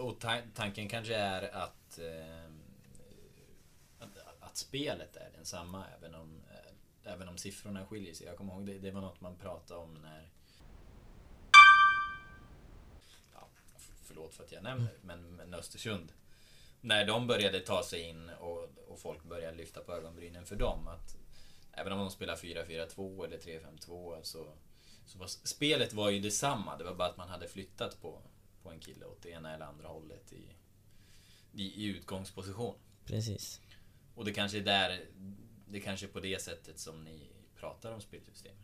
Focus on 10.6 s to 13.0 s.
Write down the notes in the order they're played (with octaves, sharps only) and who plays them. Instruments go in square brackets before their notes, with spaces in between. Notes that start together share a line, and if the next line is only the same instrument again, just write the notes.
[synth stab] D6 G6